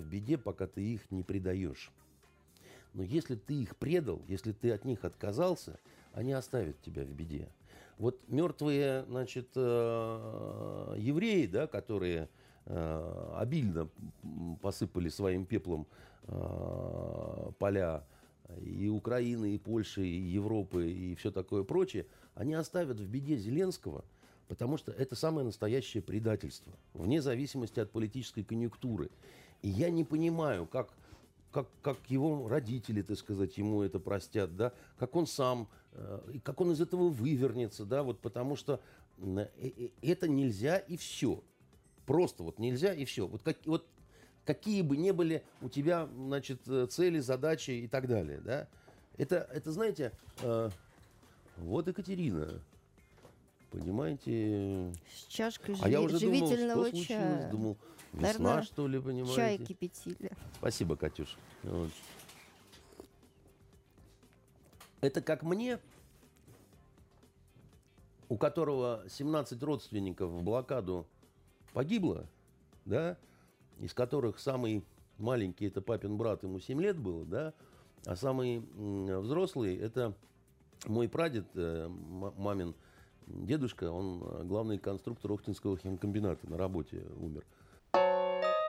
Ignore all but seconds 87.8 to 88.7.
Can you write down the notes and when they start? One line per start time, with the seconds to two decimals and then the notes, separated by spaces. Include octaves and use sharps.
87.94 F#3 C5 C#5 A5
88.42 D#5 D#6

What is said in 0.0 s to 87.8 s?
беде, пока ты их не предаешь. Но если ты их предал, если ты от них отказался, они оставят тебя в беде. Вот мертвые, значит, э, евреи, да, которые э, обильно посыпали своим пеплом поля и Украины, и Польши, и Европы, и все такое прочее, они оставят в беде Зеленского, потому что это самое настоящее предательство, вне зависимости от политической конъюнктуры. И я не понимаю, как, как, как его родители, так сказать, ему это простят, да, как он сам, э, как он из этого вывернется, да, вот потому что э, э, это нельзя и все. Просто вот нельзя и все. Вот, как, вот какие бы ни были у тебя, значит, э, цели, задачи и так далее, да. Это, это знаете, э, вот Екатерина, понимаете, С чашкой а я уже думал, что случилось, чая. думал, весна, Наверное, что ли, понимаете. Чай кипятили. Спасибо, Катюш. Вот. Это как мне, у которого 17 родственников в блокаду погибло, да, из которых самый маленький это папин брат, ему 7 лет было, да, а самый взрослый это мой прадед, э, мамин дедушка, он э, главный конструктор Охтинского химкомбината на работе умер.